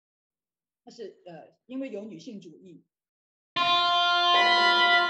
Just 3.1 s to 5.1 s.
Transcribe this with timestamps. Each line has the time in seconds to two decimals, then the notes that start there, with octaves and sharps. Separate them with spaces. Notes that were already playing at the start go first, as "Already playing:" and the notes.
3.57 F4
4.35 B5